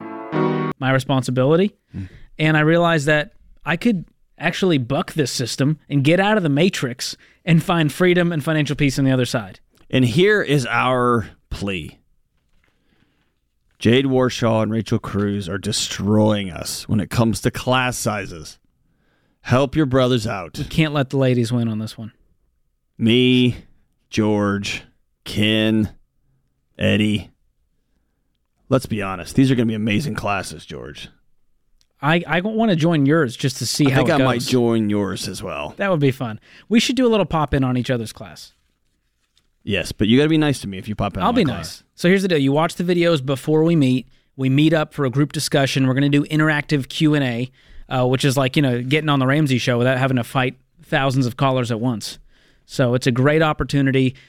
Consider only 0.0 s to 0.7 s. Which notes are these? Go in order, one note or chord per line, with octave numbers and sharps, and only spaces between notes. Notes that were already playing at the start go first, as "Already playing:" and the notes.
Already playing: A2 F3 A3 C#4 E4
D#3 G3 B3 D#4 F#4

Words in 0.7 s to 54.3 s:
my responsibility. Hmm. And I realized that I could actually buck this system and get out of the matrix and find freedom and financial peace on the other side. And here is our plea. Jade Warshaw and Rachel Cruz are destroying us when it comes to class sizes. Help your brothers out. You can't let the ladies win on this one. Me, George, Ken, Eddie. Let's be honest. These are going to be amazing classes, George. I, I want to join yours just to see I how think it I goes. might join yours as well. That would be fun. We should do a little pop in on each other's class. Yes, but you got to be nice to me if you pop in. I'll on my be class. nice. So here's the deal: you watch the videos before we meet. We meet up for a group discussion. We're going to do interactive Q and A, uh, which is like you know getting on the Ramsey show without having to fight thousands of callers at once. So it's a great opportunity.